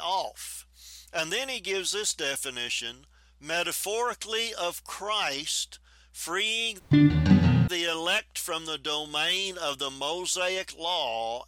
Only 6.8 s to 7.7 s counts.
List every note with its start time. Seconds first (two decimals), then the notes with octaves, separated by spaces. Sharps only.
6.91 D3 D4
7.10 D#2
7.29 F#2 F3 G3 B3
7.42 F2 B2 D#3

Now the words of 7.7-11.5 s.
the elect from the domain of the Mosaic law